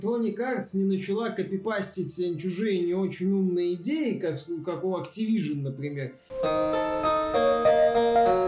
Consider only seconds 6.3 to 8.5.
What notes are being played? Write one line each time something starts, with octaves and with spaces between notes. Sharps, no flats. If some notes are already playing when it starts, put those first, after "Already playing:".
Already playing: C5
D#3
A4
D#4
A#3 C#5
A#3 D#5
A#3 F5
F5
F#3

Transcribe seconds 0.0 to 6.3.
Electronic Arts не начала копипастить чужие не очень умные идеи, как, как у Activision, например,